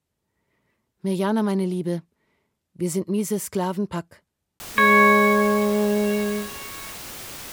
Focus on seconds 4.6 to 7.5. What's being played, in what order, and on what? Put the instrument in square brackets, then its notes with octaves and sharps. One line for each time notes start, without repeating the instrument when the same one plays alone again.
[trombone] G#3 [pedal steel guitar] C#5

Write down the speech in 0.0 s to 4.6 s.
Mirjana, meine Liebe, wir sind miese Sklavenpack.